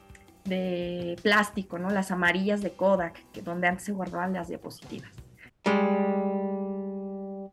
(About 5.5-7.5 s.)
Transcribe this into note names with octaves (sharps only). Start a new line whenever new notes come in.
G3 G#3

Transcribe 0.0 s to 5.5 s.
de plástico, ¿no? Las amarillas de Kodak, que donde antes se guardaban las diapositivas.